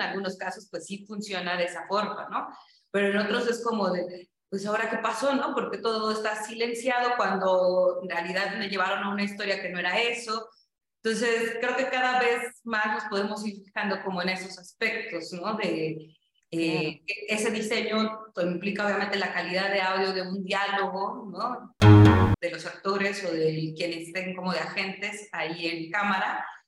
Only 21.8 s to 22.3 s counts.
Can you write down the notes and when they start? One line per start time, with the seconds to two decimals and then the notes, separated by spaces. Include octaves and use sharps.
21.82 G#2
22.05 F#2